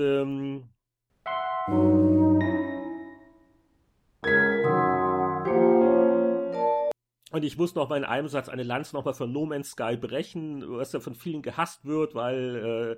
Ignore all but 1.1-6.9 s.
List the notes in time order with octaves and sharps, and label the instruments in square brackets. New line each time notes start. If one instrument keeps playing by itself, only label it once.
[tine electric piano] E5 F#5 C6
[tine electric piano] G2 F#3 [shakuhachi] D#4
[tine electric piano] C#4 E4 A#6
[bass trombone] C#2 [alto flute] A#4 [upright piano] G#6 B6
[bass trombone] F#2 [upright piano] D#3 [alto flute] F#5 [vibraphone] C6 D#6 E6
[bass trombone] F3 [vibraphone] A#3 C5 [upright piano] G4
[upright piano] C#4
[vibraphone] A#4 D5 A5